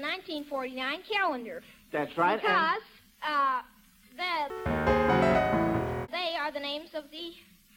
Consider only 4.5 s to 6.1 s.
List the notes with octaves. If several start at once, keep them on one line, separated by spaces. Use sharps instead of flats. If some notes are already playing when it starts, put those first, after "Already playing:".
Already playing: F#4 A4
D#2 D#3
D#2 G#4 C5
C#3 F#3 F#5
E5
A1 D#5 F#5
A2 E3
E1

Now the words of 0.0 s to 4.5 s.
1949 calendar. That's right. Because uh, the,